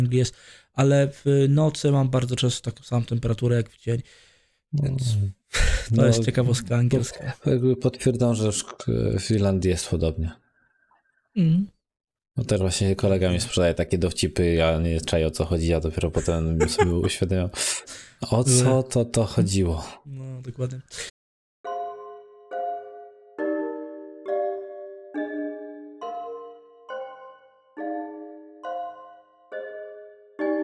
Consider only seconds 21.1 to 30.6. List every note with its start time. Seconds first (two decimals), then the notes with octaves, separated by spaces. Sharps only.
21.64 G#4 C5 F5 C6
22.51 G#4 C5 F5
23.38 D#4 G4 A#4 D5
24.26 G4 D5 F5
25.14 D4 G#4 D#5
26.01 A#4 F5 C6
26.89 C5 G5 C6
27.77 D#4 G#4 D5 F5
28.63 C5 F5 C6
29.52 G#4 C5 D#5
30.39 D#4 G4 D5 G#5